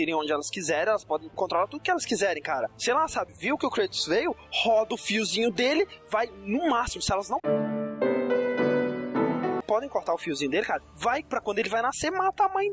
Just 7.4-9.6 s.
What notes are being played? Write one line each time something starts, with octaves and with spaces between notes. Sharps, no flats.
D3 A3 D5
C3 G3 B3 C5
B4
D3 F#3 B3 B4
C3 E3 G3 B3 A4
F#4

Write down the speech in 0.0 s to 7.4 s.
irem onde elas quiserem, elas podem controlar tudo que elas quiserem, cara. Sei lá, sabe? Viu que o Kratos veio, roda o fiozinho dele, vai no máximo, se elas não